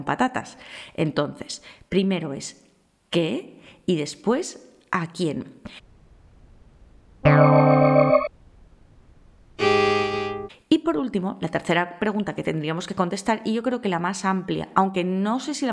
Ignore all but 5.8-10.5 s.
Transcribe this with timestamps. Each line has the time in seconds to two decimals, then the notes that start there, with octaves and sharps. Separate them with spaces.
7.25 D3 C4 D5 D#5 C#6
9.59 G#2 G4 G#4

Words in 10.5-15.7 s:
Y por último, la tercera pregunta que tendríamos que contestar, y yo creo que la más amplia, aunque no sé si la